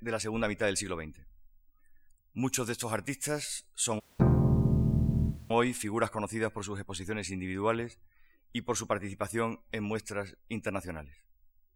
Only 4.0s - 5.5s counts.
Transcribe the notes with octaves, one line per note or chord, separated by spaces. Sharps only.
D#1 D2 C3 F3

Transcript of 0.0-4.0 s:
de la segunda mitad del siglo XX. Muchos de estos artistas son